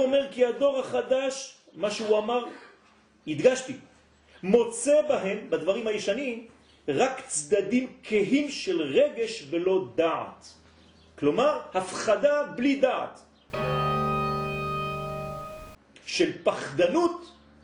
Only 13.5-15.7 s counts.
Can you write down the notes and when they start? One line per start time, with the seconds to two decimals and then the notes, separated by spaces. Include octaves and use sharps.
13.54 D2 G3 C#5 D#5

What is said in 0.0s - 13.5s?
אומר כי הדור החדש, מה שהוא אמר, הדגשתי, מוצא בהם, בדברים הישנים, רק צדדים כהים של רגש ולא דעת. כלומר, הפחדה בלי דעת,